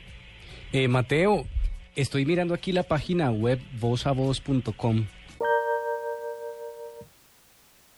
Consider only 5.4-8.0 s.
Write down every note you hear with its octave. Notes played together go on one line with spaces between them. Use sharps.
A#4 D5 A#5 G6